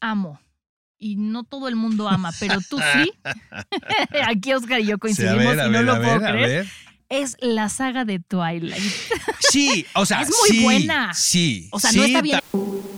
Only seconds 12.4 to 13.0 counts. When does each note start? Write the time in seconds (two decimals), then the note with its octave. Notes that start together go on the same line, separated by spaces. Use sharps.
12.54 G3